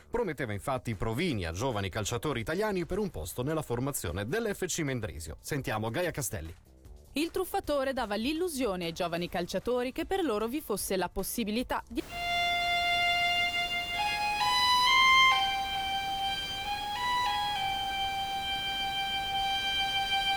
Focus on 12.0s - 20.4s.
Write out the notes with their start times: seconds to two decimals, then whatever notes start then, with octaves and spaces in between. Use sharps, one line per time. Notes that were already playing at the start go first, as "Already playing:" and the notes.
12.15 F5
13.95 G#5
14.40 B5
14.86 C6
15.31 G5
15.76 G5
16.21 G5
16.66 G#5
16.96 B5
17.26 G#5
17.55 G5
19.37 G5